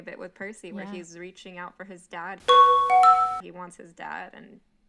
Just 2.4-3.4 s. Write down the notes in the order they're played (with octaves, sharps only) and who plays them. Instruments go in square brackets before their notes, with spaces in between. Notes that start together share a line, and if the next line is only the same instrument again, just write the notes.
[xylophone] B4 C#6
F#5
E6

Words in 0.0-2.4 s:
a bit with Percy, where Yeah. he's reaching out for his dad.